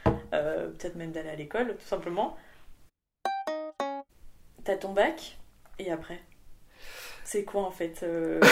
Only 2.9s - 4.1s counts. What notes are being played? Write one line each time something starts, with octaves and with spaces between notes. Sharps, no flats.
G5
D#4
C#4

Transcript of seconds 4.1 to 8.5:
T'as ton bac, et après? C'est quoi en fait